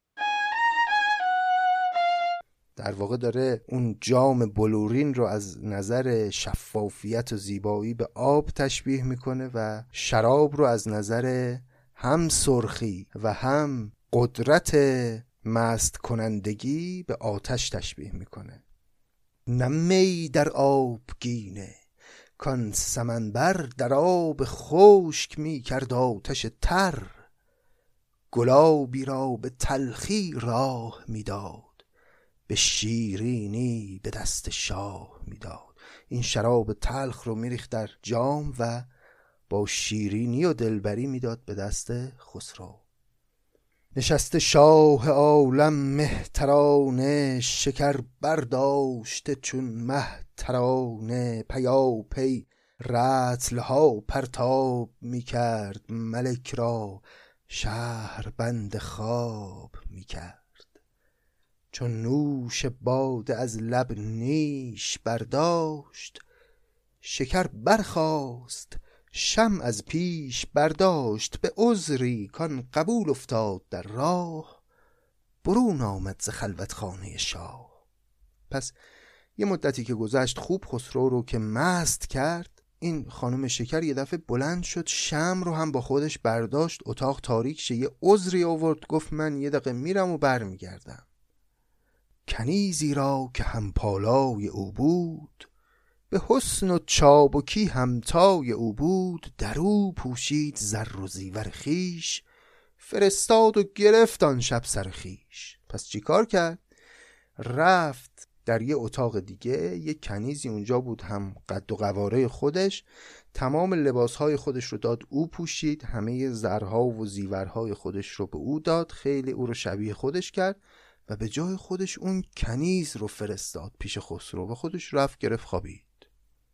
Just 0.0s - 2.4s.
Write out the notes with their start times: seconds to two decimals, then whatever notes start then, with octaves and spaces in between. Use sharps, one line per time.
0.19 G#5
0.54 A#5
0.89 G#5
1.24 F#5
1.93 F5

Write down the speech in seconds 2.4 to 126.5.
در واقع داره اون جام بلورین رو از نظر شفافیت و زیبایی به آب تشبیه می‌کنه و شراب رو از نظر هم سرخی و هم قدرت مست کنندگی به آتش تشبیه می‌کنه. نمی در آبگینه کان سمنبر در آب خشک می کرد آتش تر. گلابی را به تلخی راه می‌داد به شیرینی به دست شاه می‌داد این شراب تلخ رو میریخت در جام و با شیرینی و دلبری می‌داد به دست خسرو. نشسته شاه عالم مهترانه شکر برداشته چون مهترانه. پیا پی رتلها پرتاب می کرد ملک را شهر بند خواب می کرد چون نوش باده از لب نیش برداشت شکر برخاست شم از پیش برداشت به عذری کان قبول افتاد در راه برون آمد ز خلوتخانه شاه. پس یه مدتی که گذشت خوب خسرو رو که مست کرد این خانم شکر یه دفعه بلند شد شم رو هم با خودش برداشت اتاق تاریک شه یه عذری آورد گفت من یه دقیقه میرم و برمیگردم. کنیزی را که همپالای او بود به حسن و چابکی همتای او بود در او پوشید زر و زیور خیش فرستاد و گرفت آن شب سر خیش پس چیکار کرد؟ رفت در یه اتاق دیگه یه کنیزی اونجا بود هم قد و قواره خودش تمام لباسهای خودش رو داد او پوشید همه زرها و زیورهای خودش رو به او داد خیلی او رو شبیه خودش کرد و به جای خودش اون کنیز رو فرستاد پیش خسرو و خودش رفت گرفت خوابید.